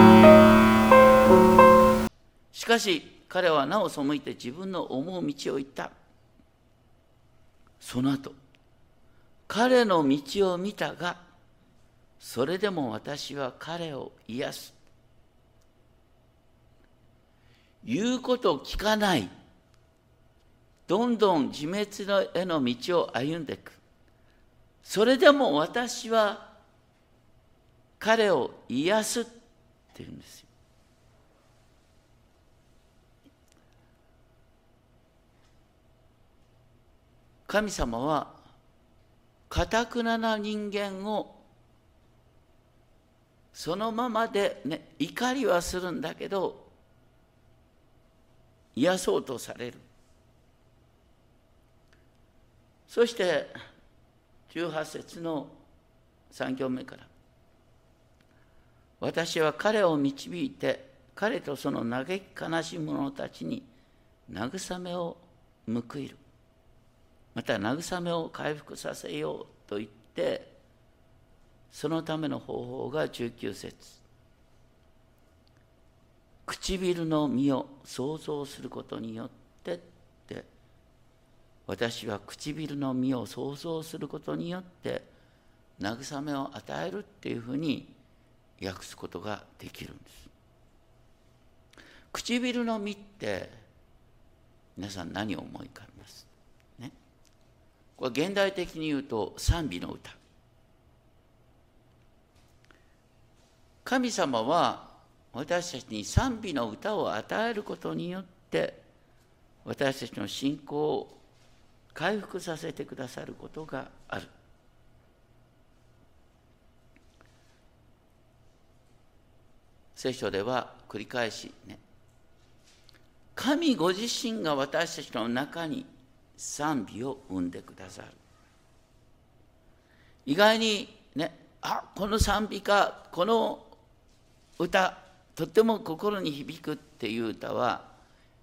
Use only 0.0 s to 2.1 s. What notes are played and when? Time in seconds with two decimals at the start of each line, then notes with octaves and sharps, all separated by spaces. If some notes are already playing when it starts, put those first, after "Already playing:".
Already playing: A2 F#3
0.23 D#5
0.91 C5
1.25 A2 F#3
1.58 C5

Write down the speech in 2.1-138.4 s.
しかし彼はなお背いて自分の思う道を行った。その後、彼の道を見たが、それでも私は彼を癒す。言うことを聞かない。どんどん自滅への道を歩んでいく。それでも私は彼を癒すって言うんですよ。神様は、かたくなな人間をそのままでね、怒りはするんだけど、癒そうとされる。そして、18節の 3行目から。私は彼を導いて、彼とその嘆き悲しむ者たちに慰めを報いる。また慰めを回復させようと言って そのための方法が19節 唇の実を想像することによってって私は唇の実を想像することによって慰めを与えるっていうふうに訳すことができるんです。唇の実って皆さん何を思い浮かべます？ね。これ現代的に言うと賛美の歌。神様は私たちに賛美の歌を与えることによって私たちの信仰を回復させてくださることがある。聖書では繰り返しね。神ご自身が私たちの中に賛美を生んでくださる。意外にねあこの賛美歌この歌とっても心に響くっていう歌は